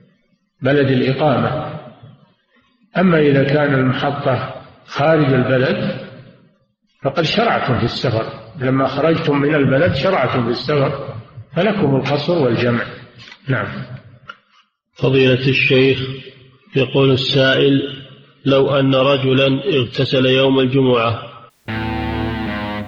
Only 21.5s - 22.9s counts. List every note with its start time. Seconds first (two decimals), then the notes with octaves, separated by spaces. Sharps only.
21.69 A1 D2 A2 B3
22.47 G#2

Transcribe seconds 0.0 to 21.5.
بلد الإقامة. أما إذا كان المحطة خارج البلد فقد شرعتم في السفر. لما خرجتم من البلد شرعتم في السفر فلكم القصر والجمع. نعم. فضيلة الشيخ يقول السائل لو أن رجلا اغتسل يوم الجمعة